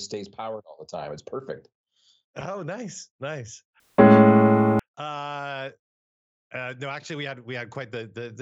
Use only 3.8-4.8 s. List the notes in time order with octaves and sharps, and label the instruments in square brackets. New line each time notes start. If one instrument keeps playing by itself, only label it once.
[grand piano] A2 G#3 C#4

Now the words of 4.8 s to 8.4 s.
Uh, uh, no, actually, we had we had quite the the.